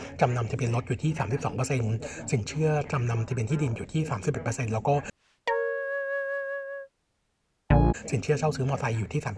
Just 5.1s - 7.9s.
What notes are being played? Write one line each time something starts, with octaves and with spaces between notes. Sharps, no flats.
A#4 C#5
A#1 D3 G#5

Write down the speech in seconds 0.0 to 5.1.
จำนำทะเบียนรถอยู่ที่ 32%สินเชื่อจำนำทะเบียนที่ดินอยู่ที่ 31%แล้วก็